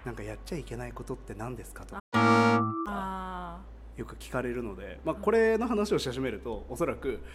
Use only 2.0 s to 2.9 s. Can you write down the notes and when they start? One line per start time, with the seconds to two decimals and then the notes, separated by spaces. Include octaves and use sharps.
2.14 A2 A#3 C#4 D4 E4 A#4 D6